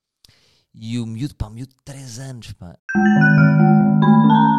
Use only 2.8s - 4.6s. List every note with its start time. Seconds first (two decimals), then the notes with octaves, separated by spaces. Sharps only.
2.89 G6
2.95 G#3
3.05 A6
3.16 D#3
3.21 F#6
3.37 D#3 F6
3.59 G#3
3.80 D#3
4.02 A3 B5
4.24 C#4
4.30 A5
4.35 A#5